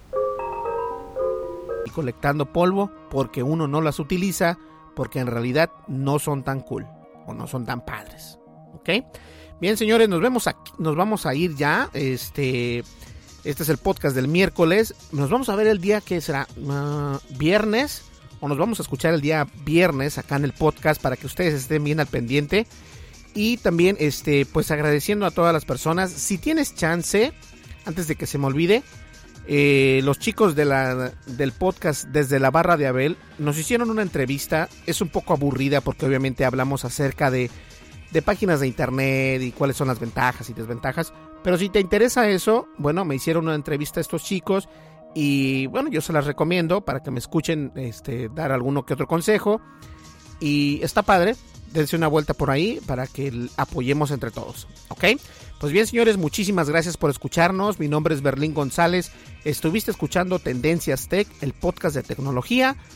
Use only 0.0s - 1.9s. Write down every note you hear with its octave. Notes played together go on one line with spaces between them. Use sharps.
G#4 C5
F#4 A#5
A#5
A#4 C#5 A#5
B5
C#4
F#4 A4 C5
F4
A#4 C#5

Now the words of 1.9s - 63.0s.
y colectando polvo porque uno no las utiliza porque en realidad no son tan cool o no son tan padres. ¿Ok? Bien, señores, nos vemos aquí, nos vamos a ir ya. Este, este es el podcast del miércoles. Nos vamos a ver el día que será ah, viernes. O nos vamos a escuchar el día viernes acá en el podcast para que ustedes estén bien al pendiente. Y también, este, pues agradeciendo a todas las personas. Si tienes chance, antes de que se me olvide, eh, los chicos de la, del podcast desde la barra de Abel nos hicieron una entrevista. Es un poco aburrida porque obviamente hablamos acerca de, de páginas de internet y cuáles son las ventajas y desventajas. Pero si te interesa eso, bueno, me hicieron una entrevista a estos chicos y bueno, yo se las recomiendo para que me escuchen este, dar alguno que otro consejo. Y está padre, dense una vuelta por ahí para que apoyemos entre todos, ¿ok? Pues bien, señores, muchísimas gracias por escucharnos. Mi nombre es Berlín González. Estuviste escuchando Tendencias Tech, el podcast de tecnología.